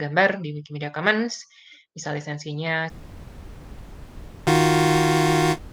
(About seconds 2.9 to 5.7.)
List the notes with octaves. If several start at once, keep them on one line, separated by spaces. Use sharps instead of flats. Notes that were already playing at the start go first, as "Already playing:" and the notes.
D#3 F4 F#4